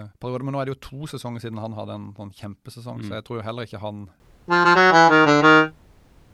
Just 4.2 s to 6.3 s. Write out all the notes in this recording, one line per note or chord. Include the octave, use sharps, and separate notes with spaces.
F3
F3
F#3
E3
D#3
D3
D#3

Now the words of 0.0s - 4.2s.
perioder, men nå er det jo to sesonger siden han hadde en sånn kjempesesong, mm. så jeg tror jo heller ikke han